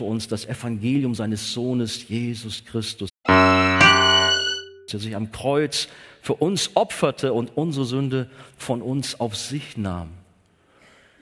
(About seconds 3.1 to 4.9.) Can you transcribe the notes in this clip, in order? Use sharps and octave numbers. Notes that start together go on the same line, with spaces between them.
F#2 E6
G4 F#6